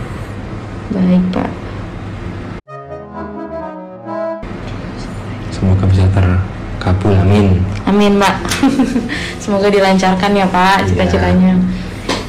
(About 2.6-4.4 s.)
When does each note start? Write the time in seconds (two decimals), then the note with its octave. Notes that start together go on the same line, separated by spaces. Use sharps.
2.68 C#3 D#5
2.83 E2
2.90 D#5
2.99 G#3
3.14 D#2 E4
3.29 C#3
3.37 E4
3.44 D#2
3.50 E4
3.59 F#3 D#4
3.74 F#3
3.90 A#2
4.05 G#3 E4